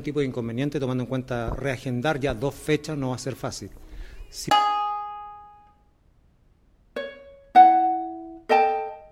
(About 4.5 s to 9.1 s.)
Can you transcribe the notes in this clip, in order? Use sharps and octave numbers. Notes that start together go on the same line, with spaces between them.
G#4
C#5
E4 F#5
A4 D#5 G5 A5